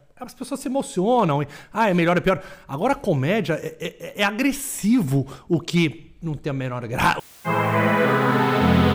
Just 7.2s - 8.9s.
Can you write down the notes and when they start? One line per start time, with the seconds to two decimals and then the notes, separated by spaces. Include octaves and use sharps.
7.44 A2 E3 G#3 C5
7.72 B4
8.01 C3 G#3 B3
8.29 A4
8.58 F2 C3 G#3 B3